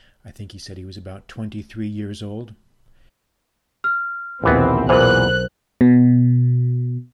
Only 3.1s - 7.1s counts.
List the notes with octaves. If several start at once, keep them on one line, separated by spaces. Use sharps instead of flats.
F6
A#1 D#2 B2 E3 B3 C4
B1 E2 A#2 E3 A#4 C5 F#6
B2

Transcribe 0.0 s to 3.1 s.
I think he said he was about 23 years old.